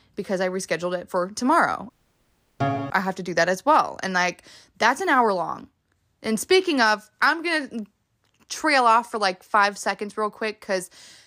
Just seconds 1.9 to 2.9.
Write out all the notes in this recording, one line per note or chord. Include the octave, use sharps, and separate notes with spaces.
C#3